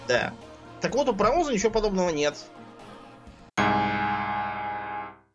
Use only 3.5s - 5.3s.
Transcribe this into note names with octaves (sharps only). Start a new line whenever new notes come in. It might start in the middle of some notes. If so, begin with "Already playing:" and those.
C2 G#2 G#5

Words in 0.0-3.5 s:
Да. Так вот, у паровоза ничего подобного нет.